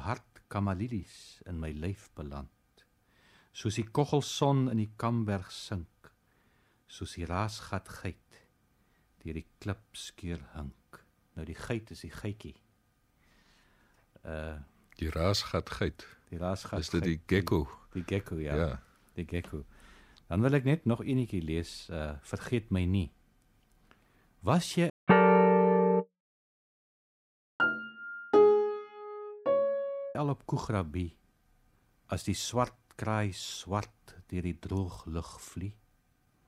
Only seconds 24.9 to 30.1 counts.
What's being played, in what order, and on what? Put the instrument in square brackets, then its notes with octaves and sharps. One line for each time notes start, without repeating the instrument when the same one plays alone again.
[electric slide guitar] F#3 G4 A4 A#4 D5
[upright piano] F6
G#4
C#5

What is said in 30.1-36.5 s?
al op Koegrabie as die swart kraai swart deur die droog lug vlie?